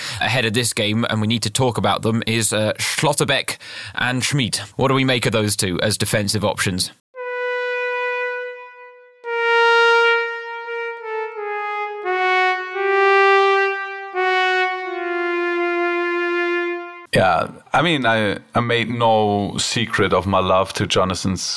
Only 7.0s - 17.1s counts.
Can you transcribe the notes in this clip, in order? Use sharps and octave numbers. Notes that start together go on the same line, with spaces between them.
B4
A#4
A#4
A4
G#4
F#4
G4
F#4
F4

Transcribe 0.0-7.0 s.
ahead of this game, and we need to talk about them, is uh, Schlotterbeck and Schmid. What do we make of those two as defensive options?